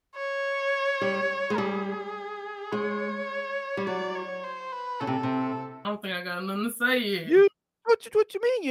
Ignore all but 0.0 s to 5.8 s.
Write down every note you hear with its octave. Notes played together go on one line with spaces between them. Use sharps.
C#5
G3
G#3
G3 G#4
G#3 C#5
G3
F#3 D5
C#5
C5
B4
C#3 A4
C3
C3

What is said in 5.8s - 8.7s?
don't think I got nothing to say yet. You what you what you mean you